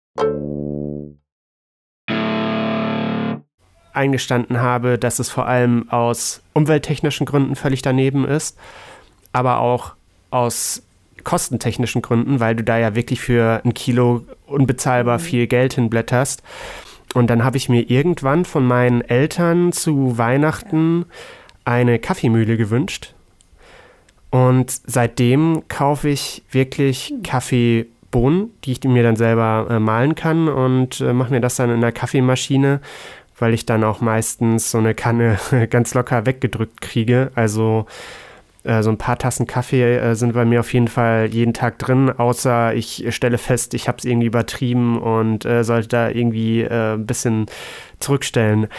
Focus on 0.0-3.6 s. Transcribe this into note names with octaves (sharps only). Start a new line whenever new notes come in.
D2 A4 C5 C#5
A2 D3